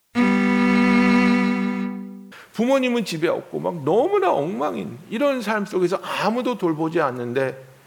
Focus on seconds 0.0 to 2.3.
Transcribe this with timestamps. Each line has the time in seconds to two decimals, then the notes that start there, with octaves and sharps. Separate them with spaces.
0.14 G3 B3